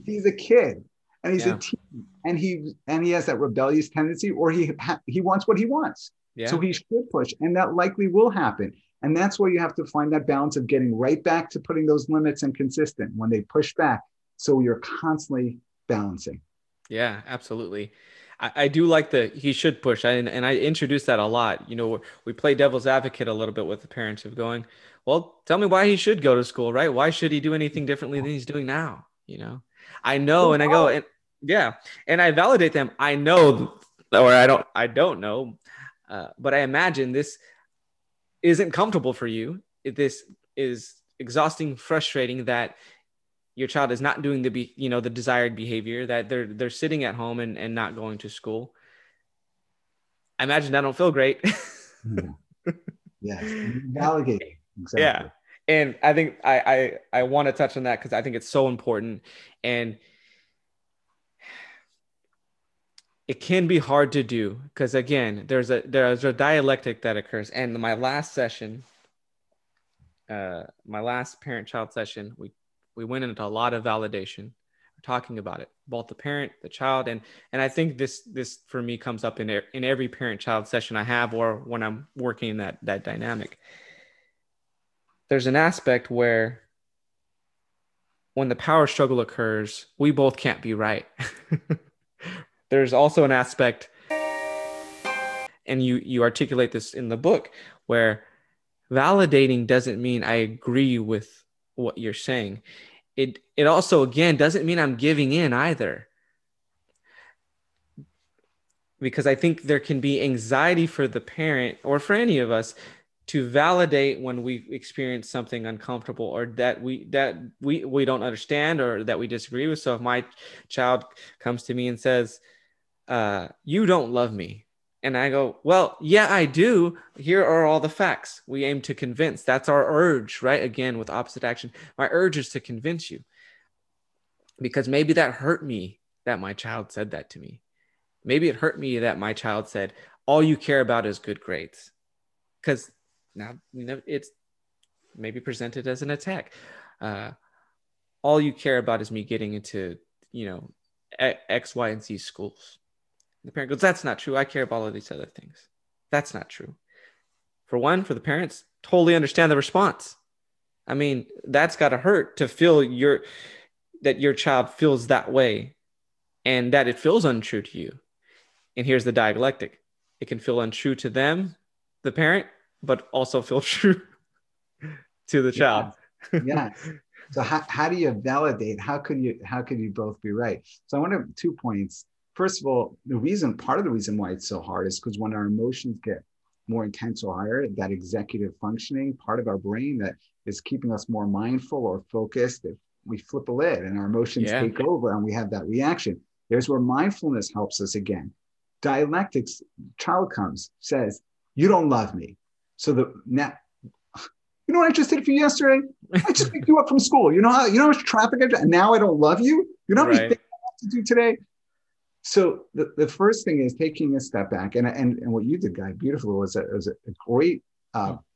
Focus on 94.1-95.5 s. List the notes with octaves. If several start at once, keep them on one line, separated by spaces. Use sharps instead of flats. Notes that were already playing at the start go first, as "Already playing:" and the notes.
Already playing: D#4 G4 C#5
C5 G5 C6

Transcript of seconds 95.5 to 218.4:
and you you articulate this in the book, where validating doesn't mean I agree with what you're saying. It it also again doesn't mean I'm giving in either. Because I think there can be anxiety for the parent or for any of us to validate when we experience something uncomfortable or that we that we we don't understand or that we disagree with so if my child comes to me and says uh, you don't love me and i go well yeah i do. Here are all the facts. We aim to convince. That's our urge right? Again with opposite action. My urge is to convince you. Because maybe that hurt me that my child said that to me. Maybe it hurt me that my child said all you care about is good grades. Because now you know it's maybe presented as an attack. Uh, all you care about is me getting into you know x y and z schools the parent goes that's not true i care about all of these other things that's not true for one for the parents totally understand the response i mean that's got to hurt to feel your that your child feels that way and that it feels untrue to you and here's the dialectic it can feel untrue to them the parent but also feel true to the child. Yeah. So how, how do you validate? How could you how could you both be right? So I want to two points. First of all, the reason part of the reason why it's so hard is because when our emotions get more intense or higher, that executive functioning part of our brain that is keeping us more mindful or focused, if we flip a lid and our emotions yeah. take over and we have that reaction, there's where mindfulness helps us again. Dialectics, child comes, says, You don't love me. So the now, you know what I just did for you yesterday? I just picked you up from school. You know how you know how much traffic I and now I don't love you. You know how many right. things I have to do today. So the, the first thing is taking a step back, and and, and what you did, guy, beautiful was a, was a great uh,